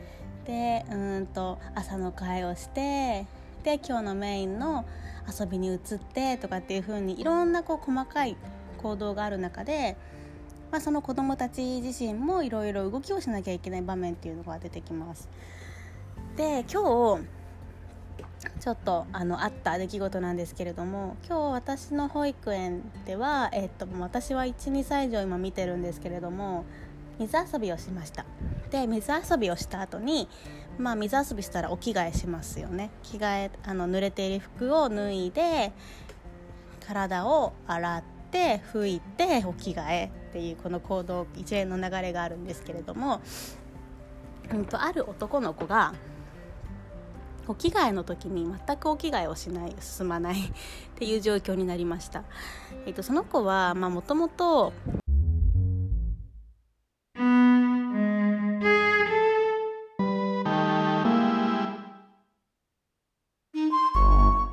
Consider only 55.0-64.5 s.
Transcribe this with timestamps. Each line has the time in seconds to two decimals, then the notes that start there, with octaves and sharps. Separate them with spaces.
55.07 C#2
55.21 E2
55.40 G#1
55.54 F#2
55.90 A1
57.17 B3
57.93 G#3
58.63 G#4
59.09 A4
59.99 G3 B4
60.45 D#3 A3 G4
61.05 G3 G#3 A#3 E4
63.54 D#4
63.71 C6
63.95 G1 C#6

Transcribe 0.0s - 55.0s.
でうんと朝の会をしてで今日のメインの遊びに移ってとかっていう風にいろんなこう細かい行動がある中で、まあ、その子どもたち自身もいろいろ動きをしなきゃいけない場面っていうのが出てきます。で今日 ちょっとあのあった出来事なんですけれども今日私の保育園では、えっと、私は12歳以上今見てるんですけれども 水遊びをしました。で水遊びをした後にまあ水遊びしたらお着替えしますよね。着替えあの濡れている服を脱いで体を洗って拭いてお着替えっていうこの行動一連の流れがあるんですけれどもうんと、ある男の子がお着替えの時に全くお着替えをしない進まないっていう状況になりました、えっと、その子はもともと